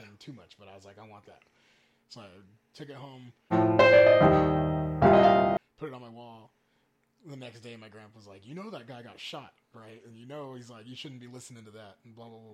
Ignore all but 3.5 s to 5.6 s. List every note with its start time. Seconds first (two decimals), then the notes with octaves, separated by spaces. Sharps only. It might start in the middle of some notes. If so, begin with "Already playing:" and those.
Already playing: A2 F3
3.79 C5
3.93 D5
4.06 D#5
4.21 D#2 D#3 G3
5.02 C2 A#2 G3 F5
5.13 D#5
5.23 F5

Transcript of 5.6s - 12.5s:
put it on my wall. The next day, my grandpa was like, "You know that guy got shot, right? And you know he's like, you shouldn't be listening to that." And blah blah blah.